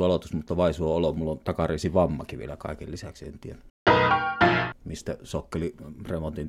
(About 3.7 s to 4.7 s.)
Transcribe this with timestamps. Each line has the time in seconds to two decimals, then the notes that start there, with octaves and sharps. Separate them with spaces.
3.87 F1 B1 A#4 B4 D#5
4.11 G5 C#6 F6
4.41 F#1 B1 F#2 F3 F5 A6